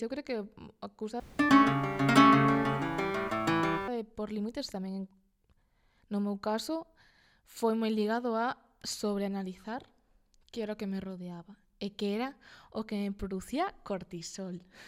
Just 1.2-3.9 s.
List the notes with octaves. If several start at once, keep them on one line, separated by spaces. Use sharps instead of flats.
D4
G3 A3 C#4
C#3
G3
C#3
A#3
G3 A3 C#4
C#3
G3
C#3
E3
G3
A2
A2
E3
G3